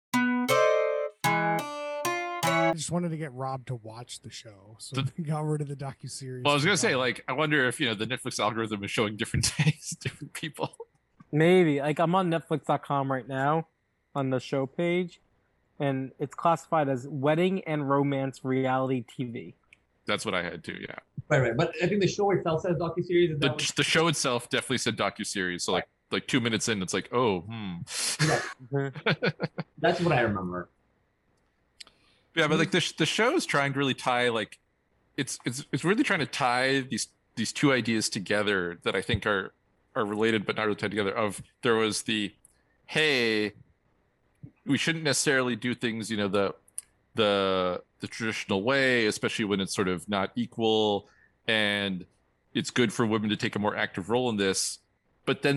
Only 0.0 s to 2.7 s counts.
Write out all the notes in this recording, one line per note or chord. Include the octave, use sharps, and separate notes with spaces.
B3
A4 C5 D5 D#5
E3 G#3
D4
F4
E3 E4 C#5